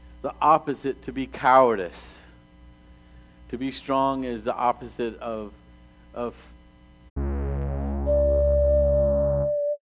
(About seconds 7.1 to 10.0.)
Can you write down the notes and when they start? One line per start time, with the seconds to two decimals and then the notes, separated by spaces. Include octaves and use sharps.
7.16 C#2
8.06 D5